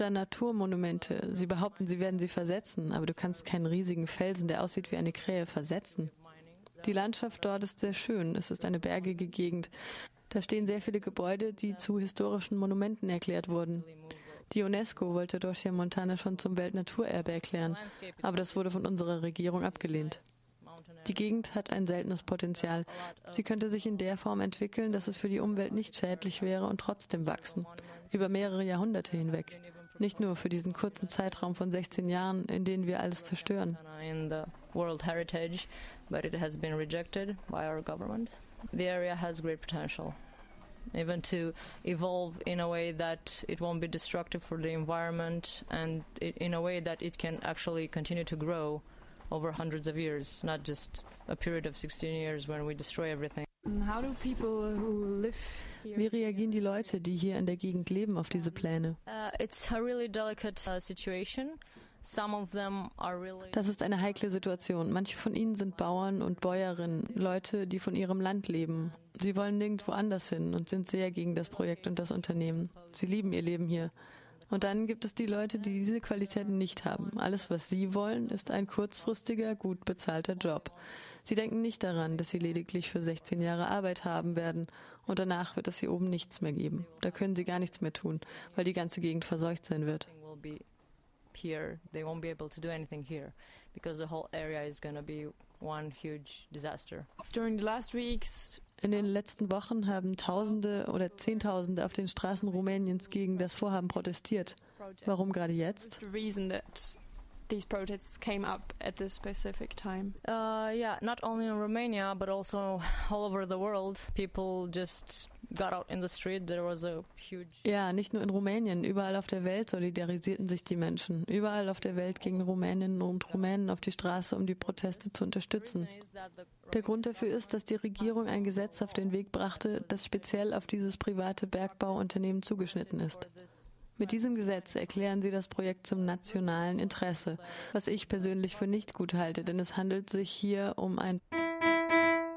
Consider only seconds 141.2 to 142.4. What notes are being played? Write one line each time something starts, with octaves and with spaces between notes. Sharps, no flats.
E4
E4
E4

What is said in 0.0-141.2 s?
da Naturmonumente. Sie behaupten, sie werden sie versetzen, aber du kannst keinen riesigen Felsen, der aussieht wie eine Krähe, versetzen. Die Landschaft dort ist sehr schön. Es ist eine bergige Gegend. Da stehen sehr viele Gebäude, die zu historischen Monumenten erklärt wurden. Die UNESCO wollte Rosia Montana schon zum Weltnaturerbe erklären, aber das wurde von unserer Regierung abgelehnt. Die Gegend hat ein seltenes Potenzial. Sie könnte sich in der Form entwickeln, dass es für die Umwelt nicht schädlich wäre und trotzdem wachsen. Über mehrere Jahrhunderte hinweg. Nicht nur für diesen kurzen Zeitraum von 16 Jahren, in denen wir alles zerstören. World heritage, but it has been rejected by our government. The area has great potential even to evolve in a way that it won't be destructive for the environment and in a way that it can actually continue to grow over hundreds of years, not just a period of 16 years when we destroy everything. How do people who live Wie reagieren die Leute, die hier in der Gegend leben, auf diese Pläne? Uh, it's a really delicate uh. Das ist eine heikle Situation. Manche von ihnen sind Bauern und Bäuerinnen, Leute, die von ihrem Land leben. Sie wollen nirgendwo anders hin und sind sehr gegen das Projekt und das Unternehmen. Sie lieben ihr Leben hier. Und dann gibt es die Leute, die diese Qualitäten nicht haben. Alles, was sie wollen, ist ein kurzfristiger, gut bezahlter Job. Sie denken nicht daran, dass sie lediglich für 16 Jahre Arbeit haben werden und danach wird es hier oben nichts mehr geben. Da können sie gar nichts mehr tun, weil die ganze Gegend verseucht sein wird. Here, they won't be able to do anything here because the whole area is going to be one huge disaster. During the last weeks, in den letzten Wochen haben Tausende oder Zehntausende auf den Straßen Rumäniens gegen das Vorhaben protestiert. Warum gerade jetzt? these protests came up at this specific time? Uh, yeah, not only in Romania, but also all over the world. People just Ja, nicht nur in Rumänien, überall auf der Welt solidarisierten sich die Menschen. Überall auf der Welt gingen Rumäninnen und Rumänen auf die Straße, um die Proteste zu unterstützen. Der Grund dafür ist, dass die Regierung ein Gesetz auf den Weg brachte, das speziell auf dieses private Bergbauunternehmen zugeschnitten ist. Mit diesem Gesetz erklären sie das Projekt zum nationalen Interesse, was ich persönlich für nicht gut halte, denn es handelt sich hier um ein